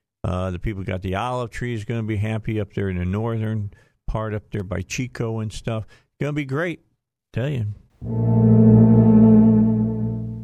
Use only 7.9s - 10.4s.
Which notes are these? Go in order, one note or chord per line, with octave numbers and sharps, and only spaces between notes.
A#1 A3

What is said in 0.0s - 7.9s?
Uh, the people got the olive trees going to be happy up there in the northern part up there by Chico and stuff. Going to be great. Tell you,